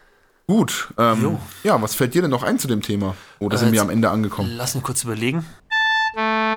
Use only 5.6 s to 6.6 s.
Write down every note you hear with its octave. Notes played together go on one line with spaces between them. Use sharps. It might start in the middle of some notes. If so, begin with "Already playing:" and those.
A5
A3